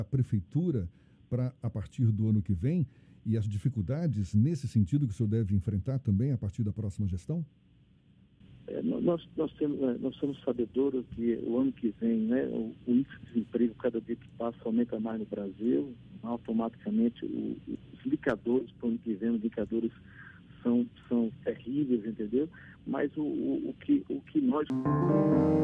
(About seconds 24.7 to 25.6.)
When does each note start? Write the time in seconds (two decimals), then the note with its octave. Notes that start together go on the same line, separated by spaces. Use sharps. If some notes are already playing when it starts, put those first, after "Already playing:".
Already playing: C3
24.85 D2
25.01 F3
25.09 D#3 G3
25.32 F2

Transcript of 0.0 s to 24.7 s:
prefeitura para a partir do ano que vem e as dificuldades nesse sentido que o senhor deve enfrentar também a partir da próxima gestão? É, nós, nós, temos, é, nós somos sabedores que o ano que vem, né, o, o, índice de desemprego, cada dia que passa, aumenta mais no Brasil. Automaticamente, o, os indicadores para o ano que vem, indicadores são, são terríveis, entendeu? Mas o, o, o, que, o que nós,